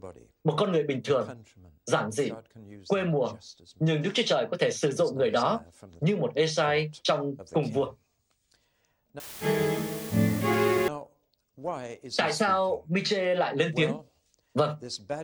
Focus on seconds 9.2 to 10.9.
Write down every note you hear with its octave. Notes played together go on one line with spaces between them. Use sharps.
D#3 E3 G3 G#4 A4
A3
F2 A2 D4
F4 F#4 G#4 C#5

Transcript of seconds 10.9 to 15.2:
Tại sao Miche lại lên tiếng? Vâng,